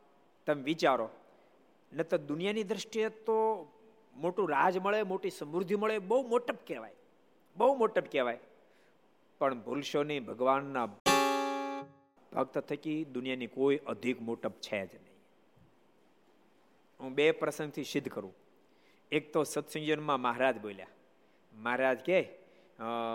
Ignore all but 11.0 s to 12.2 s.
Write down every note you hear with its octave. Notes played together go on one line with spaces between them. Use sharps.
C#4 G4 G#4 A5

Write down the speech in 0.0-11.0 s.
તમે વિચારો ન તો દુનિયાની દ્રષ્ટિએ તો મોટું રાજ મળે, મોટી સમૃદ્ધિ મળે, બહુ મોટપ કહેવાય. બહુ મોટપ કહેવાય. પણ ભૂલશો નહીં, ભગવાનના